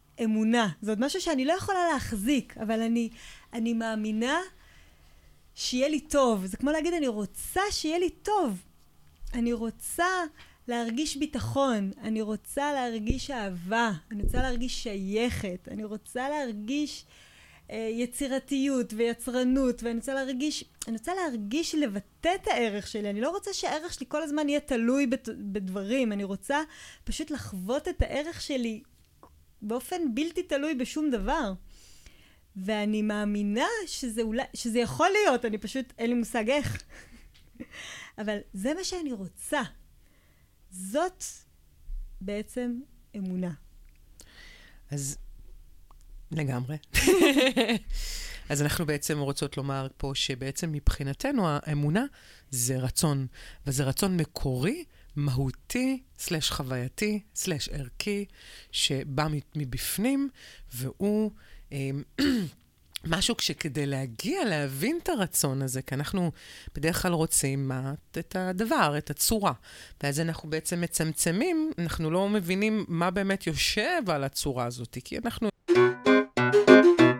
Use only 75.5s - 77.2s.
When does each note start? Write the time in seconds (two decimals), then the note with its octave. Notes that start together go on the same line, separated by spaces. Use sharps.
75.69 F4
75.75 B2 F#4
76.06 G#3 C4 G#4
76.37 B2
76.53 G#4
76.67 G#3 C4 F#4
76.83 F4
76.98 B2 E4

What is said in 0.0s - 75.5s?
אמונה. זה עוד משהו שאני לא יכולה להחזיק, אבל אני, אני מאמינה שיהיה לי טוב. זה כמו להגיד, אני רוצה שיהיה לי טוב. אני רוצה להרגיש ביטחון, אני רוצה להרגיש אהבה, אני רוצה להרגיש שייכת, אני רוצה להרגיש אה, יצירתיות ויצרנות, ואני רוצה להרגיש, אני רוצה להרגיש לבטא את הערך שלי, אני לא רוצה שהערך שלי כל הזמן יהיה תלוי בת, בדברים, אני רוצה פשוט לחוות את הערך שלי באופן בלתי תלוי בשום דבר. ואני מאמינה שזה, אולי, שזה יכול להיות, אני פשוט, אין לי מושג איך. אבל זה מה שאני רוצה. זאת בעצם אמונה. אז לגמרי. אז אנחנו בעצם רוצות לומר פה שבעצם מבחינתנו האמונה זה רצון, וזה רצון מקורי, מהותי, סלש חווייתי, סלש ערכי, שבא מבפנים, והוא... משהו שכדי להגיע, להבין את הרצון הזה, כי אנחנו בדרך כלל רוצים מה, את הדבר, את הצורה. ואז אנחנו בעצם מצמצמים, אנחנו לא מבינים מה באמת יושב על הצורה הזאת, כי אנחנו